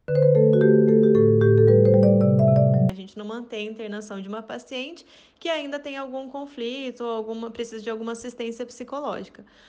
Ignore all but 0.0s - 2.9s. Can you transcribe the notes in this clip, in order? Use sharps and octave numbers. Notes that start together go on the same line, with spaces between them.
D3 B4
C5
B4
A3 A4
F#4
A3 G4
A3 A4
G4
A2 A4
A2 G4
A4
G3 B4
C5
G3
D5
C3 D5
E5
C3
D5
F#3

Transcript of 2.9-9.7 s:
A gente não mantém a internação de uma paciente que ainda tem algum conflito ou alguma, precisa de alguma assistência psicológica.